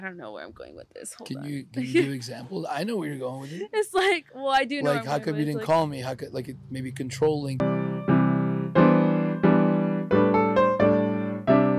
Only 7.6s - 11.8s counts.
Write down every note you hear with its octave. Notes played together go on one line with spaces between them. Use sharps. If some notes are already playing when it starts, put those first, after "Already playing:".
Already playing: C3 E3 G3 D5
C3 E3 G3
E3 G3 B3 D4 C5
E3 G3 B3 D4
A2 G3 D4 B4
A4
C5
A2 G3 D4 D5
C3 G3 D4 E5